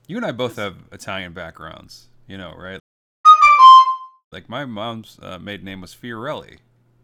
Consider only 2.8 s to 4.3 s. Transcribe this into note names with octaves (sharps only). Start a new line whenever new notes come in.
D#6
D6
C6